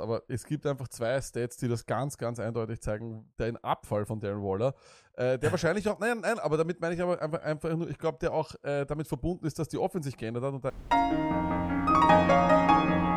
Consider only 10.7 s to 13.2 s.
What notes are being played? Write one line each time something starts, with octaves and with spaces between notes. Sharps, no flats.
C#4 F5 A#5
D#3
F2
F2
C#4
D#3 D#6
C#6
A#5
F2 D#5 G#5
F2 C#5 F5
C#4 D#5
D#3 G#5 C#6
F2